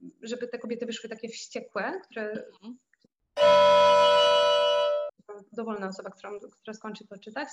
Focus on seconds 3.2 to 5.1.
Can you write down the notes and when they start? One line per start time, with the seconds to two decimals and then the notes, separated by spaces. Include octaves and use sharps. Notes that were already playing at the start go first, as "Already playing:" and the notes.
3.37 B4 D5 E5